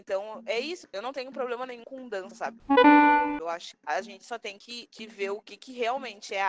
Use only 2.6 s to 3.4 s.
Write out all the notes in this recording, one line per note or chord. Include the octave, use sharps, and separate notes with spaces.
C#4
B4
D4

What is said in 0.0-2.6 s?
Então é isso. Eu não tenho problema nenhum com dança, sabe?